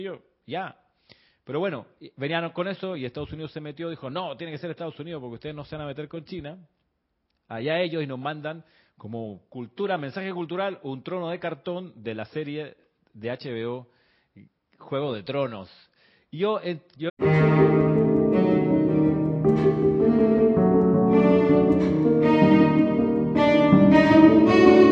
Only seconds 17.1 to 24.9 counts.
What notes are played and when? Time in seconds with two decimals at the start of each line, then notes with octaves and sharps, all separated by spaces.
17.22 D#3 G4
17.40 A3
17.59 G4
17.77 D#4
17.95 A3
18.14 D#3
18.32 D#3 F#3
18.52 D#3
18.70 D#4
18.88 D#3 G3
19.07 D#3
19.26 D#3
19.44 A3 G4
19.64 G4
19.82 G4
20.00 A3 A#3
20.19 A3
20.38 A3
20.56 F#3
20.74 A3
20.94 F#3
21.11 A3 D4
21.31 A3
21.49 F#3
21.67 D#4
21.87 D#3
22.05 A#3
22.23 A#3 D#4
22.42 G3
22.60 D#3
22.79 D#3
22.98 A#3
23.17 D#3
23.35 D4 D#4
23.54 D#3
23.72 G3
23.91 D4 D#4
24.10 A2
24.28 A3
24.47 A2 F#4
24.66 D4